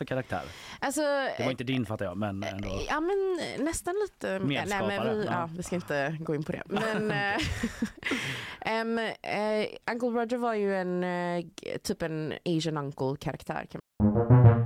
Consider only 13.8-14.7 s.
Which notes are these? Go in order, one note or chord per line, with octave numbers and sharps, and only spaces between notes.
G#2
A#2
B2
A#2